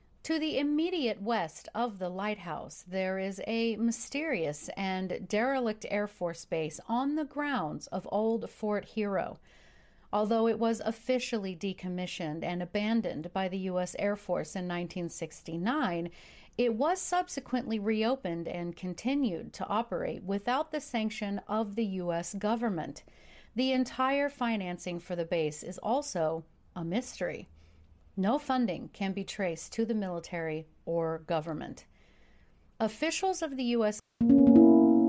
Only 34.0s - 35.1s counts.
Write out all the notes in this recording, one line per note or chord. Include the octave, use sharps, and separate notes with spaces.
A#3
C#4
B3
A#3
E4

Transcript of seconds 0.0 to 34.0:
to the immediate west of the lighthouse, there is a mysterious and derelict Air Force base on the grounds of old Fort Hero. Although it was officially decommissioned and abandoned by the U.S. Air Force in 1969, it was subsequently reopened and continued to operate without the sanction of the U.S. government. The entire financing for the base is also a mystery. No funding can be traced to the military or government. Officials of the U.S.